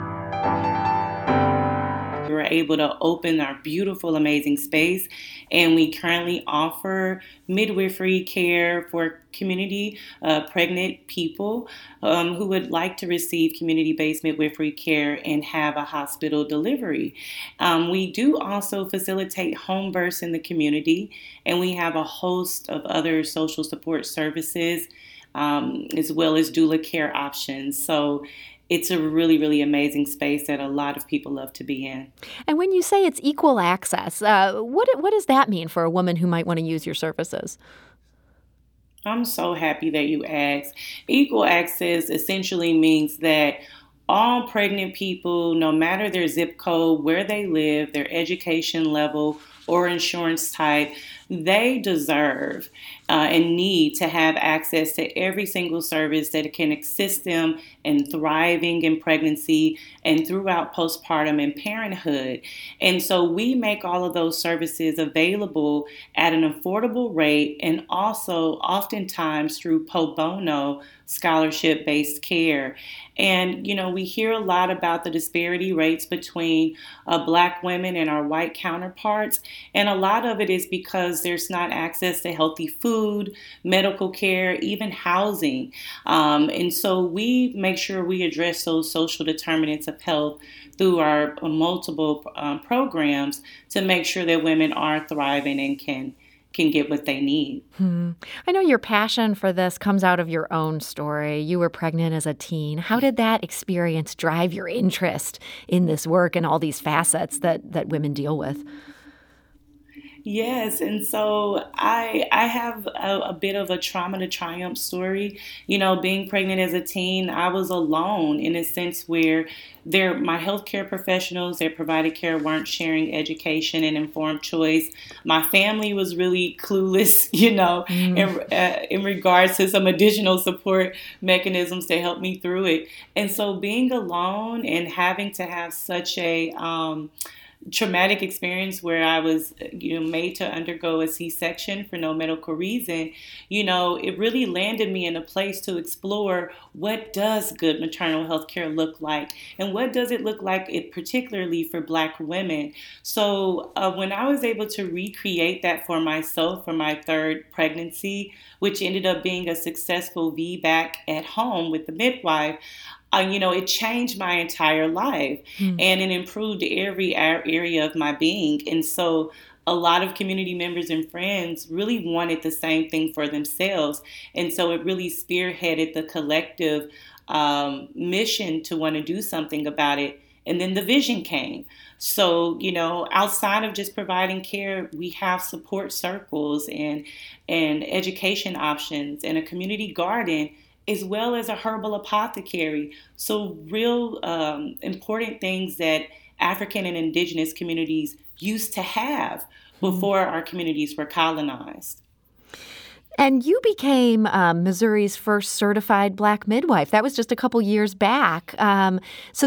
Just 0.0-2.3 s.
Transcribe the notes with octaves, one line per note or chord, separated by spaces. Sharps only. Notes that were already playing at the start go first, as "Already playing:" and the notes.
Already playing: A1 G2 E3
G5
A1 G2 E3 A5
A5
G5
A5
G1 G2 D3 G3 C4 G5
D3